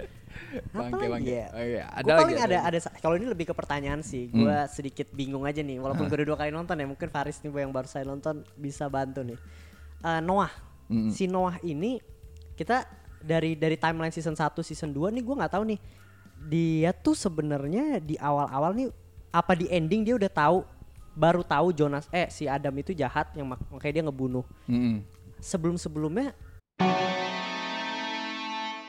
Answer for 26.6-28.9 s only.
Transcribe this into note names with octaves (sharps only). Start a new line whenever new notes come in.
F#3 A3 C4 D#4 F#4